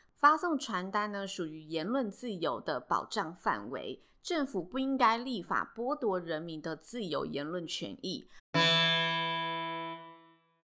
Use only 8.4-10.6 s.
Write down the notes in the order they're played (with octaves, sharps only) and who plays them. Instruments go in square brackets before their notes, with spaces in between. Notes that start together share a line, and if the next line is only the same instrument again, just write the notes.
[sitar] E3 E4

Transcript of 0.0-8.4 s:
发送传单呢属于言论自由的保障范围，政府不应该立法剥夺人民的自由言论权益。